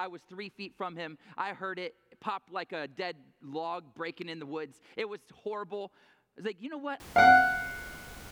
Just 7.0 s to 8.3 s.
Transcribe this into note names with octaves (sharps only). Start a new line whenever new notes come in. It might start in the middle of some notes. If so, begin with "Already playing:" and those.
F5 F#5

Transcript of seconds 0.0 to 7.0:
I was three feet from him. I heard it pop like a dead log breaking in the woods. It was horrible. I was like, you know what?